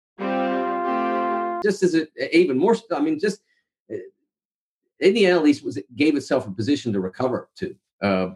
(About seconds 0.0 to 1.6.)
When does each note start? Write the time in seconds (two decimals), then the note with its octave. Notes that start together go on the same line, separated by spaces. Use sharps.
0.19 G3 C4 F4 G4
0.83 A3 C4 G4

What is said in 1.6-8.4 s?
just is it even more. I mean, just uh, Indiana at least was gave itself a position to recover to uh,